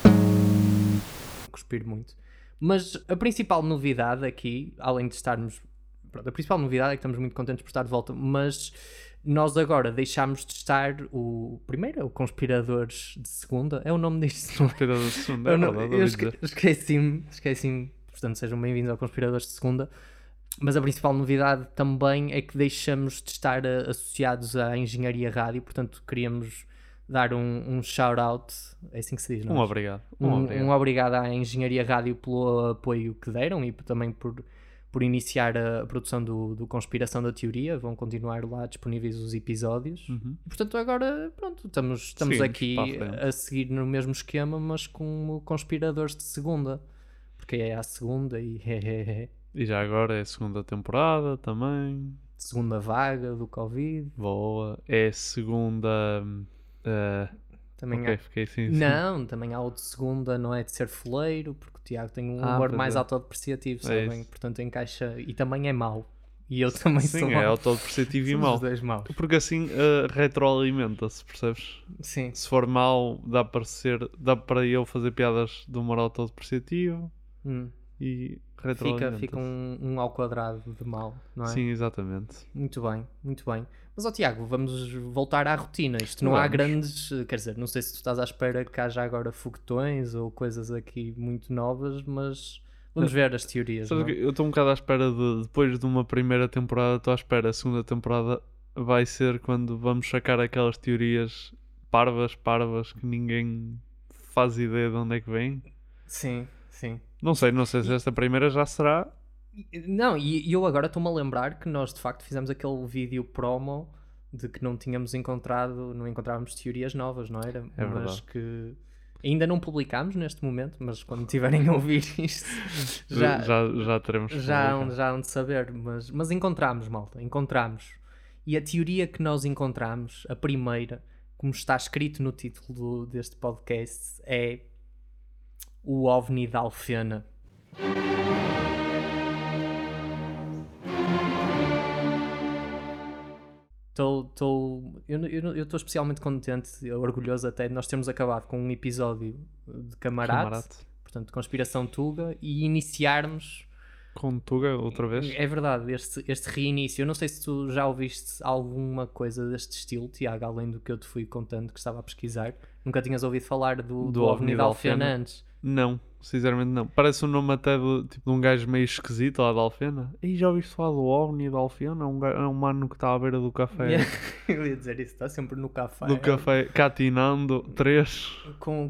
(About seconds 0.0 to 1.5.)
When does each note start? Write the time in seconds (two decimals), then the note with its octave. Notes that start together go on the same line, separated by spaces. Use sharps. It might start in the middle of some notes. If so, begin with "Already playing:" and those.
0.05 G#2 F#3 G#3